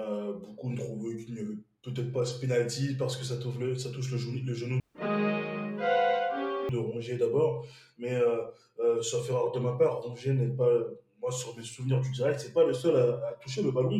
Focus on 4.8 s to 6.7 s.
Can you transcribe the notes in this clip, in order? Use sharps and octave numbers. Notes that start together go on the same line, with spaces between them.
D#3 F#3 G#3 D#5
B4 C5 F5 F#5
C#4 G4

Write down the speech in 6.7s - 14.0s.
de Rongier d'abord. Mais euh, euh, sauf erreur de ma part, Rongier n'est pas, moi sur mes souvenirs du direct, c'est pas le seul à, à toucher le ballon